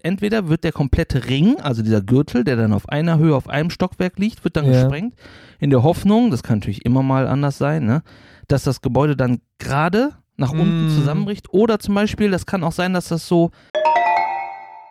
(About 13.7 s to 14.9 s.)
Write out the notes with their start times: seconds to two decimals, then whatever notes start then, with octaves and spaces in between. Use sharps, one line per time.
13.75 D#5
13.85 A#5
13.96 F5
14.06 A5
14.17 G5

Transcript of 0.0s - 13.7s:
Entweder wird der komplette Ring, also dieser Gürtel, der dann auf einer Höhe auf einem Stockwerk liegt, wird dann Ja. gesprengt, in der Hoffnung, das kann natürlich immer mal anders sein, ne, dass das Gebäude dann gerade nach unten Mm. zusammenbricht. Oder zum Beispiel, das kann auch sein, dass das so